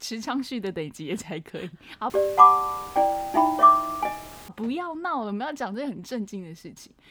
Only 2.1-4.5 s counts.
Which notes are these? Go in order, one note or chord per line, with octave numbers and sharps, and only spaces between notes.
G4 D5
F#5 A5 B5 D6
E4 D5 G5
D#4 E4 E5 G5 B5
C#5 D#5 E5 D6
D#5 G#5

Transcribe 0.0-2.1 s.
持昌旭的等级也才可以 啊！